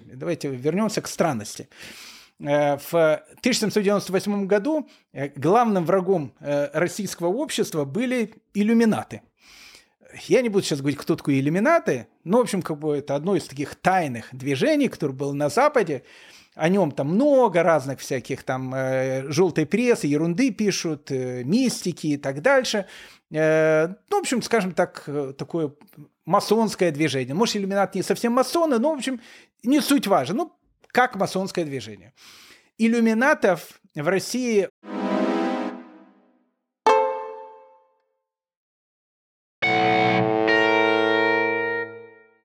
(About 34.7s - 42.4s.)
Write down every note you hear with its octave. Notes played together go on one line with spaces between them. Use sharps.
G3 G#3 B3 C4 D#4 E4
A4 C5
B1 A2 F#5
A#4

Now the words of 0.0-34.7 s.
давайте вернемся к странности. В 1798 году главным врагом российского общества были иллюминаты– я не буду сейчас говорить, кто такой иллюминаты, но, в общем, как бы это одно из таких тайных движений, которое было на Западе. О нем там много разных всяких там э, желтой прессы, ерунды пишут, э, мистики и так дальше. Э, ну, в общем, скажем так, э, такое масонское движение. Может, иллюминат не совсем масоны, но, в общем, не суть важно. Ну, как масонское движение. Иллюминатов в России